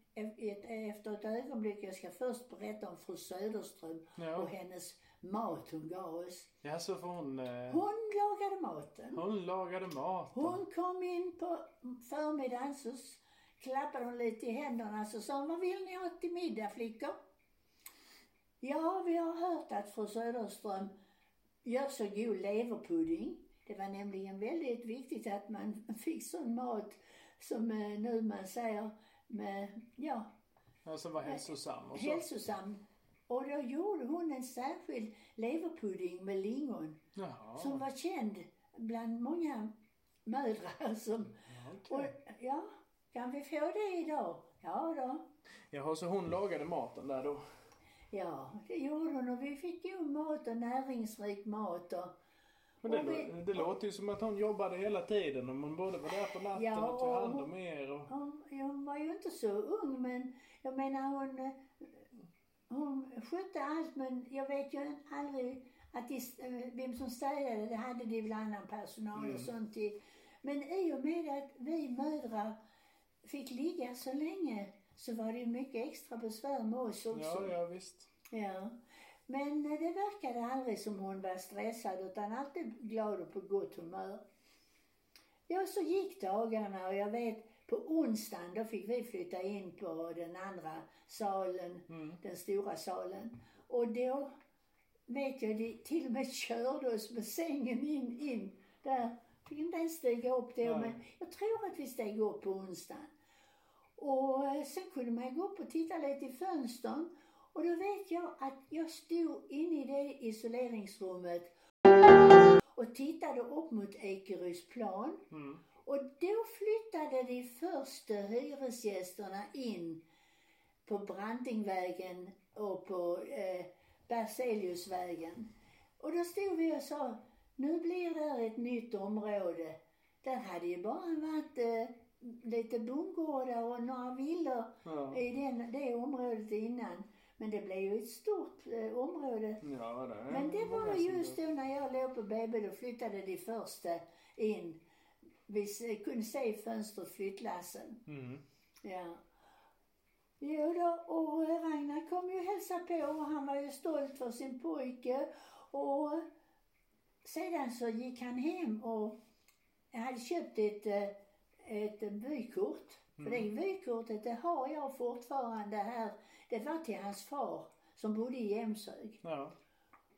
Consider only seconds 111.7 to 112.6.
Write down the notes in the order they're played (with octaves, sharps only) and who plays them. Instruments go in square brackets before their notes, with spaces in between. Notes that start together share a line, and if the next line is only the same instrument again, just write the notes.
[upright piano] G3 G4
G#4
D#2 G4
F3 G4